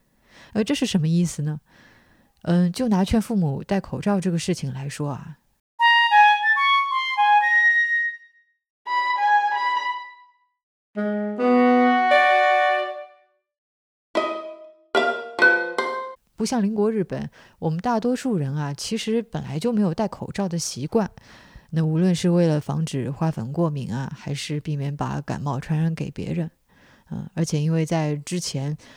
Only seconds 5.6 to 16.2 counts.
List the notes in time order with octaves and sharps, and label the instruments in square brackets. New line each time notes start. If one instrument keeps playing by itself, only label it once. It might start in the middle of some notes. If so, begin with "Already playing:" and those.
[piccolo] A#5
G#5
A6
C#6
C6
G#5
A#6
[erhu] B5
G#5
B5
[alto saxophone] G#3
[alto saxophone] B3 [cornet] F#4
[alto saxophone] D5
[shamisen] E4 D#5
A#4 E5 F5
F3 B4
C5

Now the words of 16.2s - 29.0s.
不像邻国日本，我们大多数人啊，其实本来就没有戴口罩的习惯。那无论是为了防止花粉过敏啊，还是避免把感冒传染给别人，嗯，而且因为在之前，